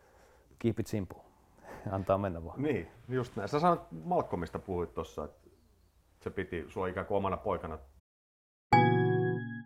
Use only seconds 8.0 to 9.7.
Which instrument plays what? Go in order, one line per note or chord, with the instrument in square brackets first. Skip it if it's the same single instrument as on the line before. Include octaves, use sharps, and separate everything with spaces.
[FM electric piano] A#2 C#3 G#6 [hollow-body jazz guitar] E3 B3 [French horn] F#4 [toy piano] G#5